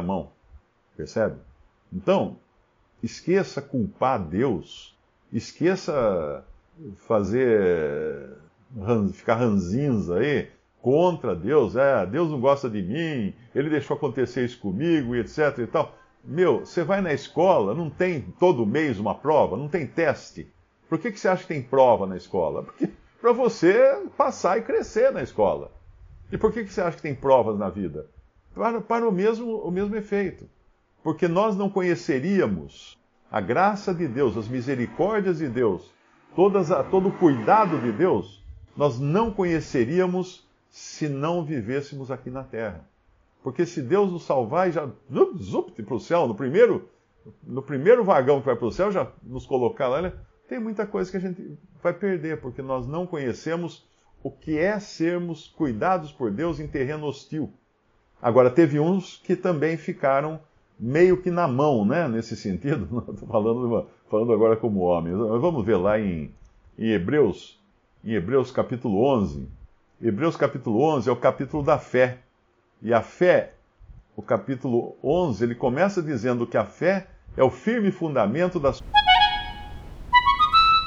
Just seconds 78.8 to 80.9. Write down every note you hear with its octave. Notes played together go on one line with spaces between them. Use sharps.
G#5
F#5
A#5
G#5
B5
C#6
D#6
E6